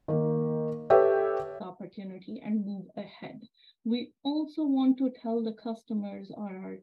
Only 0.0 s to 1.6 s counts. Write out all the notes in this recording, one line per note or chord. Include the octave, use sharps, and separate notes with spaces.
D#3 A#3
G4 A4 B4 C#5 E5 G5